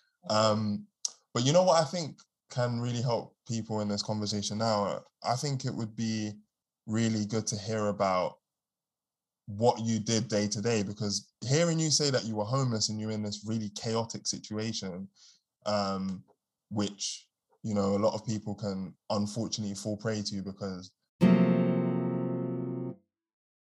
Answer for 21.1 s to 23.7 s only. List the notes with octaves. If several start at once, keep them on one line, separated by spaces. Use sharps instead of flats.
C3 F3 F#3 A3 A#3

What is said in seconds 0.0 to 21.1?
Um but you know what i think can really help people in this conversation. Now i think it would be really good to hear about what you did day to day because hearing you say that you were homeless and you're in this really chaotic situation um which you know a lot of people can unfortunately fall prey to because